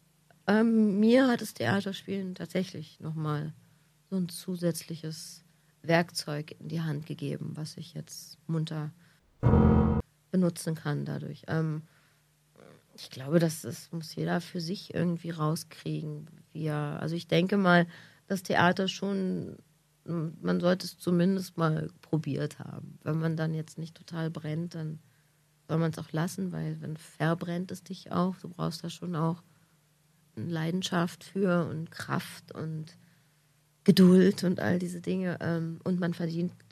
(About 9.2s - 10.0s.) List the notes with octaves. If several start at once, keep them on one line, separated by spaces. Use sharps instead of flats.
F1 D#2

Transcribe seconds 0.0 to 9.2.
ähm, mir hat das Theaterspielen tatsächlich nochmal so ein zusätzliches Werkzeug in die Hand gegeben, was ich jetzt munter